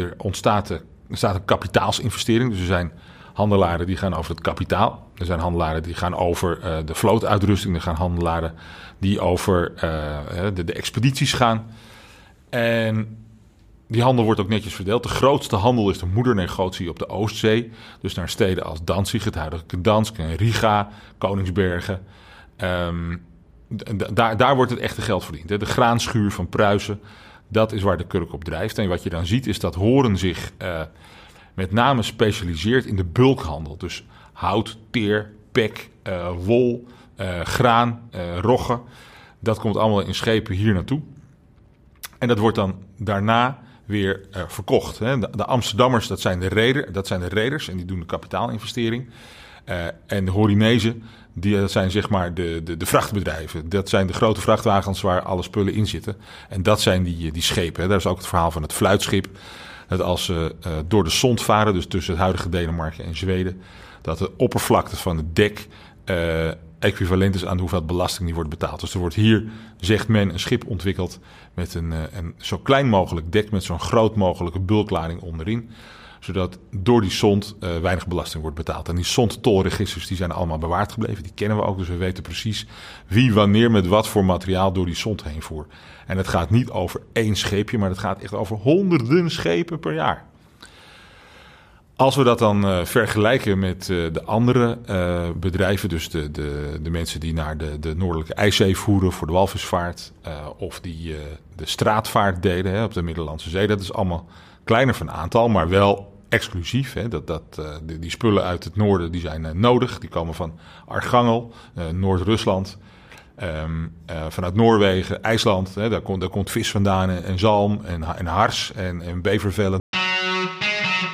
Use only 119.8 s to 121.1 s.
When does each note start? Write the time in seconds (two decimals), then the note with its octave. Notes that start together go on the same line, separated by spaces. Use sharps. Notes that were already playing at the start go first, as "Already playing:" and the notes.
119.94 F#3
120.62 G#3
120.85 F#3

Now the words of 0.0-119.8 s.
Er ontstaat, er staat een kapitaalsinvestering. Dus er zijn handelaren die gaan over het kapitaal. Er zijn handelaren die gaan over uh, de vlootuitrusting. Er gaan handelaren die over de, de expedities gaan. En die handel wordt ook netjes verdeeld. De grootste handel is de moedernegotie op de Oostzee. Dus naar steden als Danzig, het huidige Gdansk en Riga, Koningsbergen. Um, daar, daar wordt het echte geld verdiend. Hè. De graanschuur van Pruisen, dat is waar de kurk op drijft. En wat je dan ziet is dat Horen zich uh, met name specialiseert in de bulkhandel. Dus hout, teer, pek, uh, wol, uh, graan, roggen. Dat komt allemaal in schepen hier naartoe. En dat wordt dan daarna weer verkocht. Hè. De, de, Amsterdammers, dat zijn de, reder, dat zijn de reders en die doen de kapitaalinvestering. En de Horinezen, die, zijn zeg maar de, de, de, vrachtbedrijven. Dat zijn de grote vrachtwagens waar alle spullen in zitten. En dat zijn die, die schepen. Daar is ook het verhaal van het fluitschip. Dat als ze uh, door de Sond varen, dus tussen het huidige Denemarken en Zweden, dat de oppervlakte van het dek equivalent is aan hoeveel belasting die wordt betaald. Dus er wordt hier, zegt men, een schip ontwikkeld met een, een zo klein mogelijk dek met zo'n groot mogelijke bulklading onderin zodat door die SOND uh, weinig belasting wordt betaald. En die SOND-tolregisters die zijn allemaal bewaard gebleven. Die kennen we ook, dus we weten precies wie wanneer met wat voor materiaal door die SOND heen voert. En het gaat niet over één scheepje, maar het gaat echt over honderden schepen per jaar. Als we dat dan uh, vergelijken met uh, de andere bedrijven, dus de, de, de mensen die naar de, de Noordelijke IJszee voeren voor de walvisvaart, of die de straatvaart deden hè, op de Middellandse Zee, dat is allemaal kleiner van aantal, maar wel exclusief. Hè. Dat, dat, uh, die, spullen uit het noorden die zijn uh, nodig. Die komen van Archangel, uh, Noord-Rusland. Um, vanuit Noorwegen, IJsland. Hè, daar, komt, daar komt vis vandaan en, zalm en, en hars en, en bevervellen,